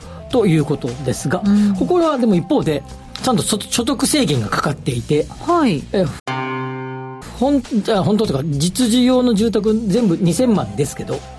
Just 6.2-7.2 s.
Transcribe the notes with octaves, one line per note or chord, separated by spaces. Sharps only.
C3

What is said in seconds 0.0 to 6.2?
ということですが、うん、ここはでも一方でちゃんと所得制限がかかっていて、はい、え